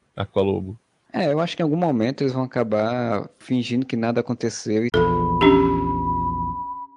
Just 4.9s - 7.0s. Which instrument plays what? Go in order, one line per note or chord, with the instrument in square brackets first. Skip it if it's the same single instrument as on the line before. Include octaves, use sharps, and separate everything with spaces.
[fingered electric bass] A#1 E2 F3 [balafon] A4 [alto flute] B5
[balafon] C#4 D4 G4